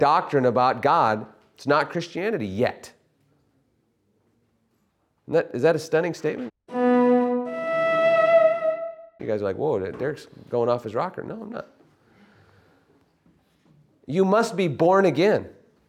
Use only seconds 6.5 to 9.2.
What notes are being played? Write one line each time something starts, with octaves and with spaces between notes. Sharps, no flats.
B3
E5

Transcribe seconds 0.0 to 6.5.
doctrine about God, it's not Christianity yet. Is that, is that a stunning statement?